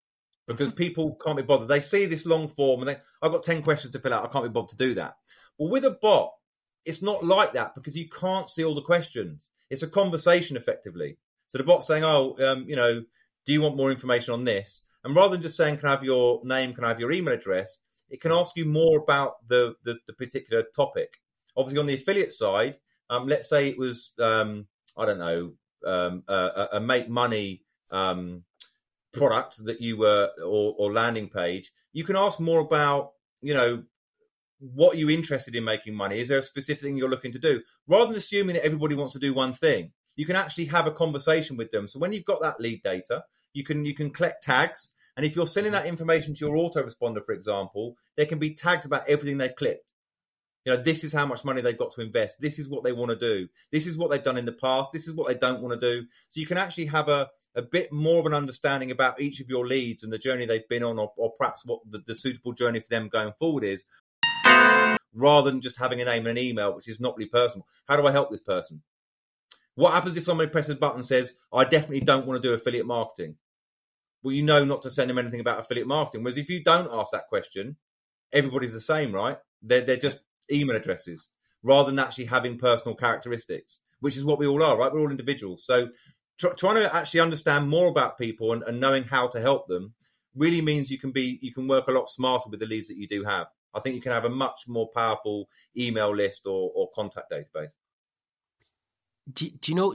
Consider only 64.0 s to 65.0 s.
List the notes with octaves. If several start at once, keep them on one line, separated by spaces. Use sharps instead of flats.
A#5
A3 B3 F#4 C5 F5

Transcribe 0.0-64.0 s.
because people can't be bothered. They see this long form and they, I've got 10 questions to fill out. I can't be bothered to do that. Well, with a bot, it's not like that because you can't see all the questions. It's a conversation effectively. So the bot's saying, oh, um, you know, do you want more information on this? And rather than just saying, can I have your name? Can I have your email address? It can ask you more about the, the, the particular topic. Obviously, on the affiliate side, um, let's say it was, um, I don't know, um, a, a make money um, product that you were or, or landing page, you can ask more about, you know, what are you interested in making money? Is there a specific thing you're looking to do? Rather than assuming that everybody wants to do one thing, you can actually have a conversation with them. So when you've got that lead data, you can you can collect tags. And if you're sending that information to your autoresponder, for example, there can be tags about everything they've clicked. You know, this is how much money they've got to invest. This is what they want to do. This is what they've done in the past. This is what they don't want to do. So you can actually have a, a bit more of an understanding about each of your leads and the journey they've been on, or, or perhaps what the, the suitable journey for them going forward is,